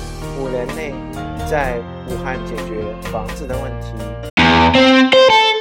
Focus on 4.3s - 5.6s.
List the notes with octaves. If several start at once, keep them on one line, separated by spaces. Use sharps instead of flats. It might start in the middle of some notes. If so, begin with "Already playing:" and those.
E2
C4
C5
A4